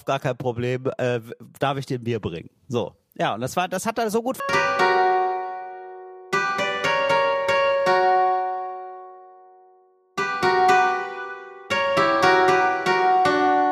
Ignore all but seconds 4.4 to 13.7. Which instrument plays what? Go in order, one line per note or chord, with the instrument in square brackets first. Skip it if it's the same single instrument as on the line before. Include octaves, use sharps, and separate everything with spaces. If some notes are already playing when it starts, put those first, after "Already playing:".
Already playing: [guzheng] C#5
G4 A#4 B4
F#4 A#4
G4 B4
B4 D5
A#4 C#5
A#4 C#5
A#4 C#5
F#4 A#4
G4 B4
F#4 A#4
G4 B4
A#4 C#5
E4 G4
F#4 A#4
G4 B4
F#4 A#4
D4 F#4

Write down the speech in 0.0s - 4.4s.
gar kein Problem, äh, darf ich dir ein Bier bringen? So. Ja, und das war, das hat da so gut mhm.